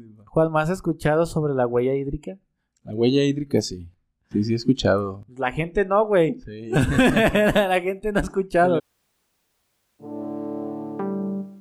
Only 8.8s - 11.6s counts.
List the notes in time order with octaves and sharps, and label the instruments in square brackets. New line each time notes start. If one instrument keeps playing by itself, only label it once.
[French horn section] A2 D3
[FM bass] G3